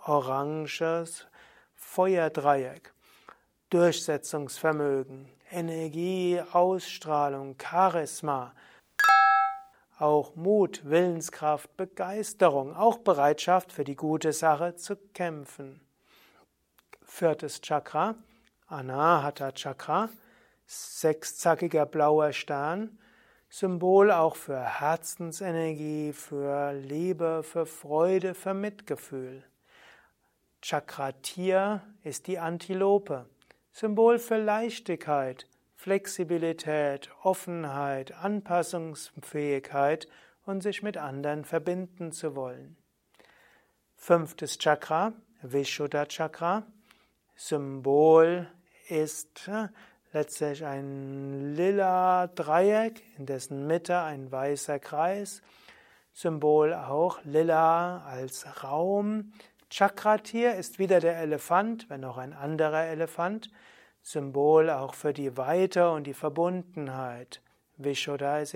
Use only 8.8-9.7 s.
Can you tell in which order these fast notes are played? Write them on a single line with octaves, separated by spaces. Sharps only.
G#6 E6 G5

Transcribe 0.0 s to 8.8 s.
oranges Feuerdreieck. Durchsetzungsvermögen, Energie, Ausstrahlung, Charisma,